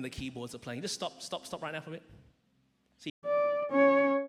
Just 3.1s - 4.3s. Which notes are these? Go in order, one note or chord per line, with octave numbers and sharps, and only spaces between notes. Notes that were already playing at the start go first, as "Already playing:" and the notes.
D5
C#4 C#5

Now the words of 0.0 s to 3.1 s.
the keyboards are playing. Just stop, stop, stop right now for a bit. See,